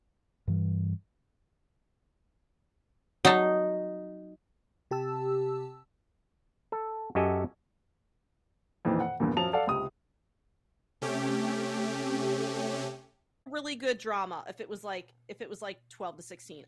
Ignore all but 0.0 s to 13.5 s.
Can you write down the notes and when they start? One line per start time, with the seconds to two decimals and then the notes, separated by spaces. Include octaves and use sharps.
0.48 G2 E3 G3
3.25 F#3 D#4 A5
4.91 C3 G4 A5 E6
6.72 A4
7.15 F#2 F#4 G4 A4 D#5 G#5
8.85 F2 A#2 D#3 E3
9.00 F#5
9.20 E2 G2 A#2
9.37 F#2 F3 F#3 A5 F7
9.53 A4 D5 F5 F#5
9.67 C#2 C3 D#6
11.02 C3 A3 C#4 G4